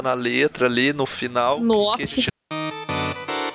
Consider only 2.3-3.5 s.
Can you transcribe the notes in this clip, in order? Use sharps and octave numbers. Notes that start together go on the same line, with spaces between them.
D#3 D#4 D6
A4
F#2 D3 B3 A4 D#5 D6
B4
D4 E4 F#4 A4 A#4 C5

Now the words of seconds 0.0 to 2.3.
na letra ali no final. Nossa. Que a gente